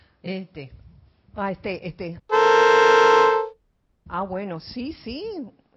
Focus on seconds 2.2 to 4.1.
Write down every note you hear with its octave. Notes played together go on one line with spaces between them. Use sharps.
A4 A#4 C5